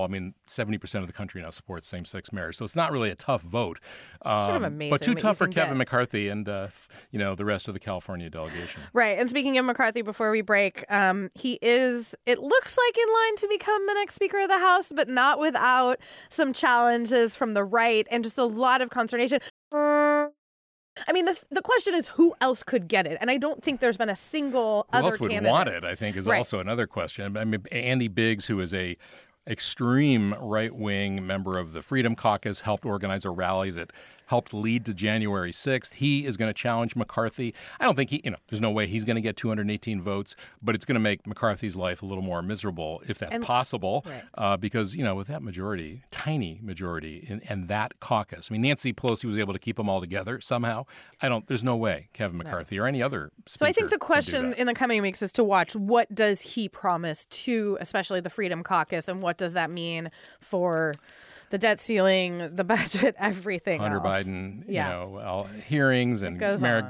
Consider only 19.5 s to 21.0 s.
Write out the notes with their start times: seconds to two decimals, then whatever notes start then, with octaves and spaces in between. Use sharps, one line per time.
19.74 D4